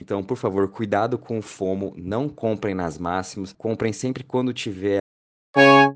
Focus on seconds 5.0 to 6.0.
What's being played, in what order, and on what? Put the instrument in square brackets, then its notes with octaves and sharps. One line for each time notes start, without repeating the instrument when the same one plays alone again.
[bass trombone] C#3 [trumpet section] C#5 G#5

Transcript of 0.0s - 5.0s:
Então, por favor, cuidado com o FOMO, não comprem nas máximas, comprem sempre quando tiver